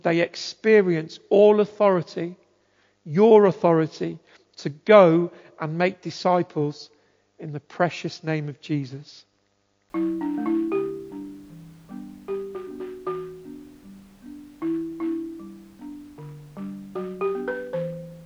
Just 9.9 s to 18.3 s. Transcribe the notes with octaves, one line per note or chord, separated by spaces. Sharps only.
F#3 E4
D4
A3 D4
E4
D3 G4
G3 D4
E3
G3 B3 D4
G3 G4
F#4
B3 D4
F#4
E3 F#4
B3 D4
G3
B3 D4
E3 E4
B3 D4 E4
G3
B3 D4
D3
G3 D4
F#3 F#4
G4
B3 D4
B4
E3 C5